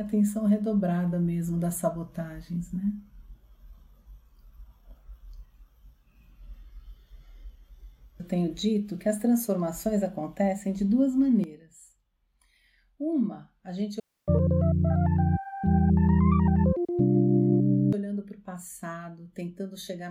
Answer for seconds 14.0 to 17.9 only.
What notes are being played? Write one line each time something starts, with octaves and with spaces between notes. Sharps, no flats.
F2 D3 F3 D5
A#4
C5
C5
E5
E5
G5
F5
A5
G5
E2 E3 G3
A5
A#5
C6
D6
A#5
G5
A5
C5
F4
F4
C3 G3 D4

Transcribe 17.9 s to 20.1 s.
olhando para o passado, tentando chegar